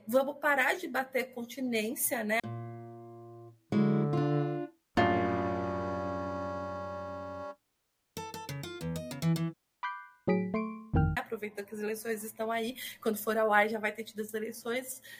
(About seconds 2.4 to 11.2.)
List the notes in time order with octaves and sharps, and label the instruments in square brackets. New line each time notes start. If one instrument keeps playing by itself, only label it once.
[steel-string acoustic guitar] A#2
[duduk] D3 [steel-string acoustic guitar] F#3 G#3 E4
[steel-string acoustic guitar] D4 F4
[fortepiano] A#1 A2 [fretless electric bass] F#2 [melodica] G3 C#4 [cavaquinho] F4
[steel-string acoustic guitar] A4
A4
C#3
F4
E2
D#5
C#3
E3
E3
[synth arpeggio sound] B5 D6 F#6 G6 C7
A2 F#3 G#4 B6 D7
A3 C6 C#6 D7
G1 F2 A2 D#3 G5 F6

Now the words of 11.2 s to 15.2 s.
Aproveitando que as eleições estão aí, quando for ao ar já vai ter tido as eleições,